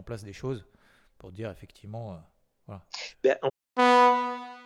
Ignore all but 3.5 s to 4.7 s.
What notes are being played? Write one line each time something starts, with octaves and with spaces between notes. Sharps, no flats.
B3